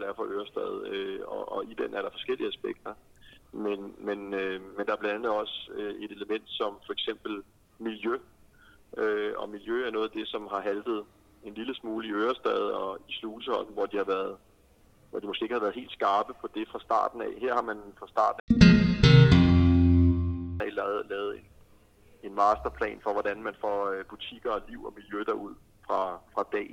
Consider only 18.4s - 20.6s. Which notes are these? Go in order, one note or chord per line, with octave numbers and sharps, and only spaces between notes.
A#3
F3 G#3
C3 D#3
F2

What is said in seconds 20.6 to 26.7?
af lavet, lavet en, en masterplan for, hvordan man får øh, butikker og liv og miljø derud fra, fra dag